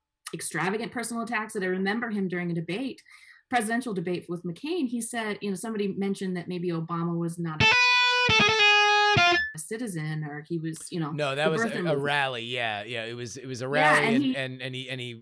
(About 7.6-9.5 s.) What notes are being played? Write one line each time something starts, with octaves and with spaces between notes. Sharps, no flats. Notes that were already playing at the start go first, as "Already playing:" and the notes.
A4
B4
A4
G#4
A4
G#4
F4